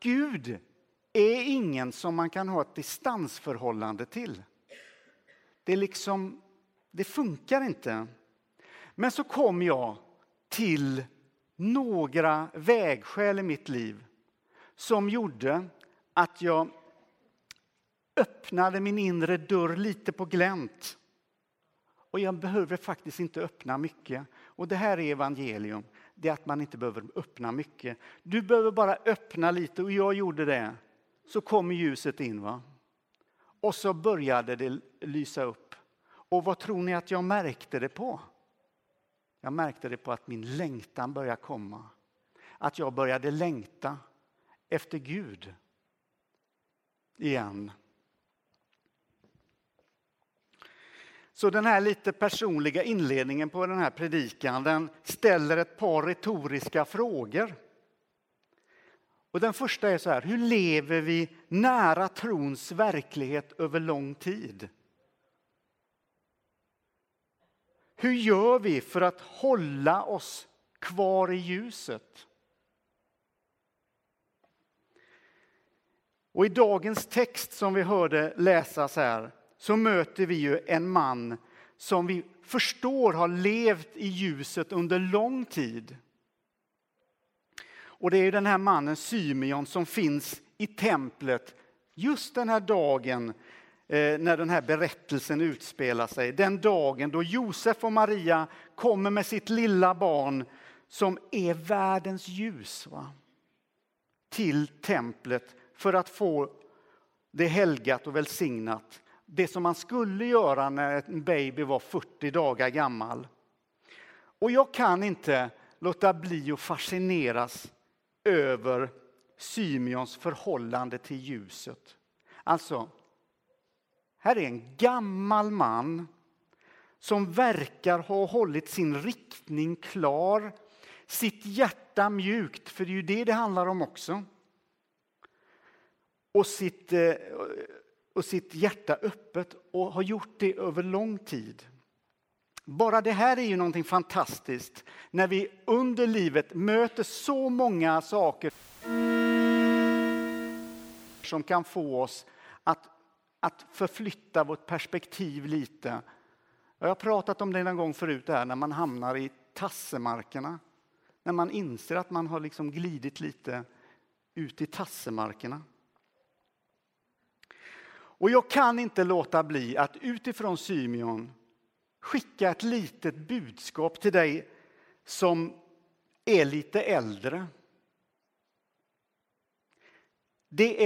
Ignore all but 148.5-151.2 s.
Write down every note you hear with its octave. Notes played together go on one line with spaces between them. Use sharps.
A#3 E4 A#4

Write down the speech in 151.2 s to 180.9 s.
som kan få oss att, att förflytta vårt perspektiv lite. Jag har pratat om det en gång förut, här, när man hamnar i tassemarkerna. när man inser att man har liksom glidit lite ut i tassemarkerna. Och jag kan inte låta bli att utifrån Symeon skicka ett litet budskap till dig som är lite äldre. Det